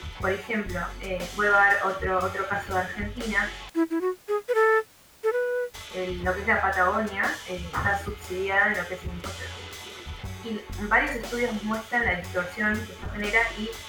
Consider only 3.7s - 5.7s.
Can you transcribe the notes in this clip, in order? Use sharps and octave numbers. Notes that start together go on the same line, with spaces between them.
E4
E4
F#4
G#4
B4
A4
A4
B4